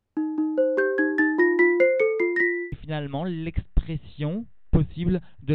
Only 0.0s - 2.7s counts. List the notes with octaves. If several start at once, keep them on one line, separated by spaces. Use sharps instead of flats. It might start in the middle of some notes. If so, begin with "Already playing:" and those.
D#4
D#4
C5
G4 G6
D#4 G#6
D#4 A6
F4 A#6
F4 B6
C5 C7
A4 C#7
F4 C7
A#6
F4 B6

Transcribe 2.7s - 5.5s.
finalement l'expression possible de